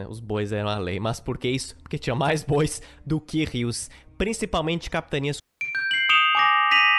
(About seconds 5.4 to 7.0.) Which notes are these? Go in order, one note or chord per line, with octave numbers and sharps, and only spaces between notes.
D7
G6
C7 F#7
D#6 C#7 D7 E7 F7 G7
G#5 D6 A#6
A#6 B6 D#7 F7 F#7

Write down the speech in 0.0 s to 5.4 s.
né? Os bois eram a lei. Mas por que isso? Porque tinha mais bois do que rios, principalmente capitanias